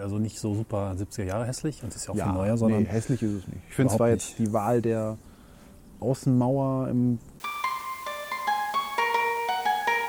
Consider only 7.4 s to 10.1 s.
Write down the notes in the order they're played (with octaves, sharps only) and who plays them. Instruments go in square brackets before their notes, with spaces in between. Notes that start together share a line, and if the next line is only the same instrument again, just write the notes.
[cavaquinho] D6
C6
D5
C6
G#5
C#6
A#4
A#4
F#5
G#5
A#4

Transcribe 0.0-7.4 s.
Also nicht so super 70er Jahre hässlich und es ist ja auch viel neuer, nee, sondern hässlich ist es nicht. Ich finde zwar jetzt die Wahl der Außenmauer im